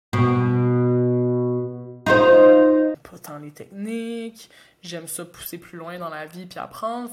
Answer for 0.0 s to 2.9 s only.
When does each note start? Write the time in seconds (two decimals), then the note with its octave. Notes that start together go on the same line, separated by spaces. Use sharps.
0.13 B2
2.06 D#4 F4 C5